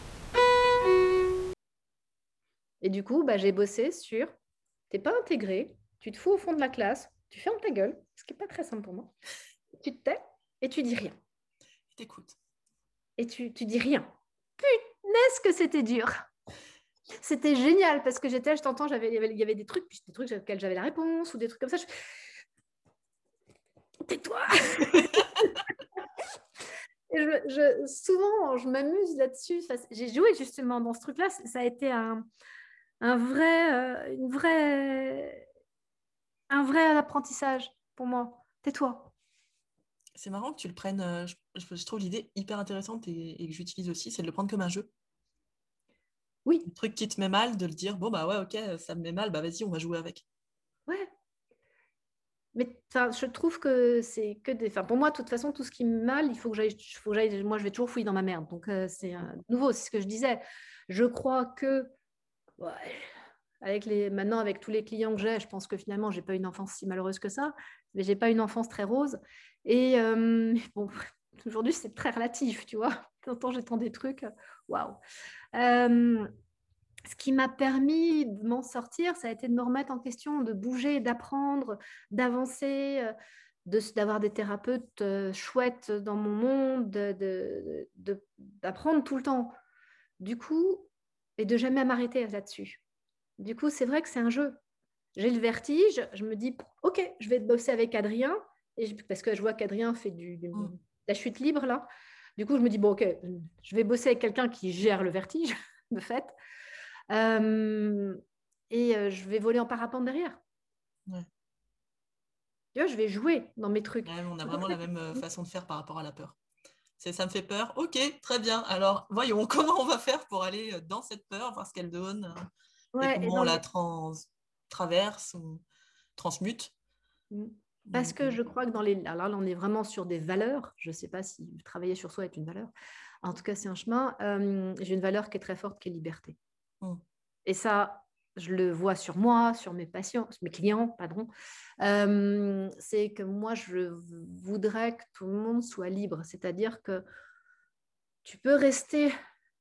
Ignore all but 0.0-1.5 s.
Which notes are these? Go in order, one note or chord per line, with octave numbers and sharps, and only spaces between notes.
B4
F#4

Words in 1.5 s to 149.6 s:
Et du coup, bah, j'ai bossé sur, t'es pas intégré, tu te fous au fond de la classe, tu fermes ta gueule, ce qui n'est pas très simple pour moi. Tu te tais et tu dis rien. Et t'écoutes. Et tu, tu dis rien. Punaise que c'était dur. C'était génial parce que j'étais, je t'entends, il y avait des trucs, puis des trucs auxquels j'avais la réponse ou des trucs comme ça. Tais-toi je, souvent, je m'amuse là-dessus. J'ai joué justement dans ce truc-là. Ça a été un, vrai, euh, une vraie, un vrai apprentissage pour moi. Tais-toi. C'est marrant que tu le prennes. Euh, je, trouve l'idée hyper intéressante et, que j'utilise aussi, c'est de le prendre comme un jeu. Oui. Un truc qui te met mal, de le dire bon, bah ouais, ok, ça me met mal, bah vas-y, on va jouer avec. Ouais, mais je trouve que c'est que des. Enfin, pour moi, de toute façon, tout ce qui me mal, il faut que j'aille. Moi, je vais toujours fouiller dans ma merde. Donc, euh, c'est nouveau, c'est ce que je disais. Je crois que. Maintenant, avec tous les clients que j'ai, je pense que finalement, j'ai pas une enfance si malheureuse que ça. Mais j'ai pas une enfance très rose. Et euh, bon, aujourd'hui, c'est très relatif, tu vois. Tant j'entends des trucs. Waouh. Euh, ce qui m'a permis de m'en sortir, ça a été de me remettre en question, de bouger, d'apprendre, d'avancer, euh, d'avoir des thérapeutes chouettes dans mon monde, d'apprendre tout le temps. Du coup, et de jamais m'arrêter là-dessus. Du coup, c'est vrai que c'est un jeu. J'ai le vertige, je me dis, OK, je vais bosser avec Adrien, et parce que je vois qu'Adrien fait du, mm. la chute libre là. Du coup, je me dis, bon, OK, je vais bosser avec quelqu'un qui gère le vertige, de fait. Euh, et euh, je vais voler en parapente derrière. Tu vois, je vais jouer dans mes trucs. on a vraiment la même euh, façon de faire par rapport à la peur. ça me fait peur. Ok, très bien. Alors, voyons comment on va faire pour aller dans cette peur, voir ce qu'elle donne, euh, et comment on la traverse ou transmute. Mm. Parce que je crois que dans les... Alors là, on est vraiment sur des valeurs. Je ne sais pas si travailler sur soi est une valeur. En tout cas, c'est un chemin. Euh, j'ai une valeur qui est très forte, qui est liberté. Mm. Et ça, je le vois sur moi, sur mes patients, mes clients, pardon, euh, c'est que moi, je voudrais que tout le monde soit libre. C'est-à-dire que tu peux rester